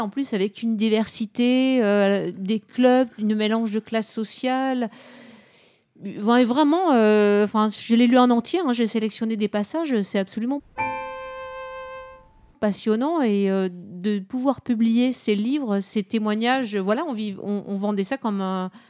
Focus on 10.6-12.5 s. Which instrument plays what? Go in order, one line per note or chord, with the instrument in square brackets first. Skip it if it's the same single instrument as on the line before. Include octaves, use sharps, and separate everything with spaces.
[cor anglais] C5 [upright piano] A5 D7